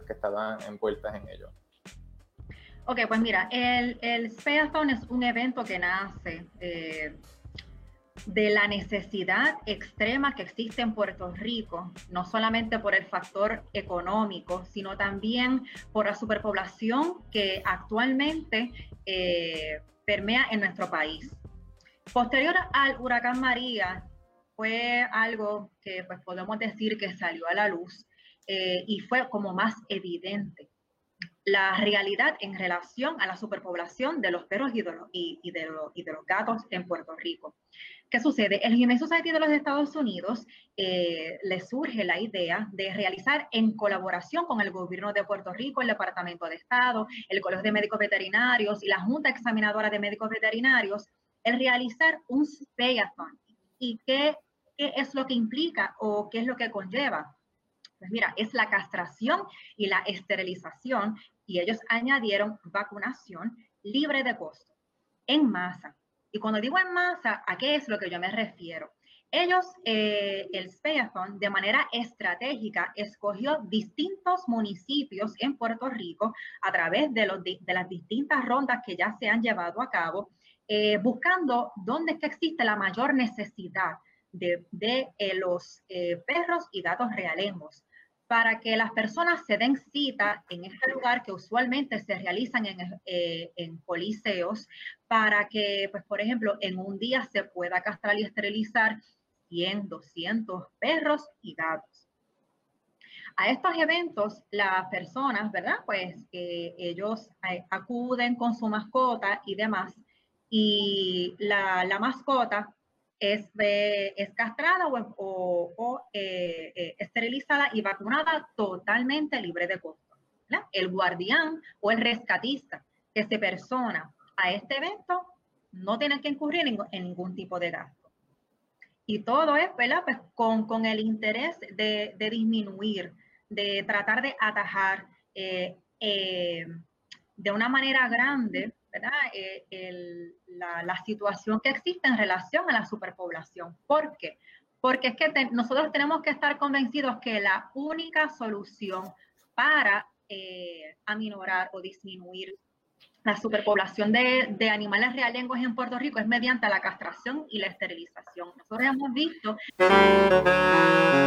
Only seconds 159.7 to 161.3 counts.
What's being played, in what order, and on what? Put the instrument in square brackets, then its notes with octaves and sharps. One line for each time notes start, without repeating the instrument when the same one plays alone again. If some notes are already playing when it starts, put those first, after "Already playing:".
[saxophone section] F#3
D2 G3
D2 F#3
F#3
E3
C#3